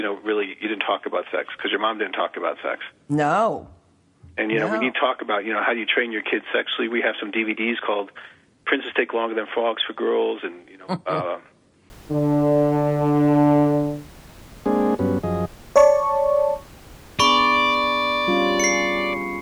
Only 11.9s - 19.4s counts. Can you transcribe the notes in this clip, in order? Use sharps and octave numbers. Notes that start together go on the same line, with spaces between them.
D3 D4
G#3 A#3 C4 D4 G#4
G2 F#3 B3 C#4
F#2 F3 G#4 D#5
C#5 D5 A5 C#6
B3 D4 G#4 D5 B5 C#6
G3 C#4 F4
G#4 C7 C#7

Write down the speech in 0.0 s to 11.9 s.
know, really you didn't talk about sex because your mom didn't talk about sex. No. And, you know, No. when you talk about, you know, how do you train your kids sexually, we have some DVDs called Princes Take Longer Than Frogs for Girls and, you know, uh,